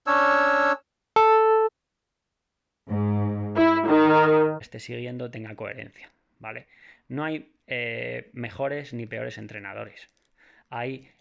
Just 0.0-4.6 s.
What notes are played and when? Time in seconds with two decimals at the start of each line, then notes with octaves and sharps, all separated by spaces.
0.07 C#4 D4 C#5 E6
1.16 A4
2.89 G#2
3.56 E4
3.88 D#3